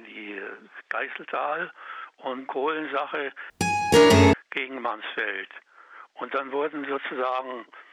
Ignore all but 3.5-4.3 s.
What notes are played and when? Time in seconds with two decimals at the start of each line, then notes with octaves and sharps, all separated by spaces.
3.61 G#5
3.92 E3 D4 A#4 C#5
4.10 F#2 A3 G#4 A4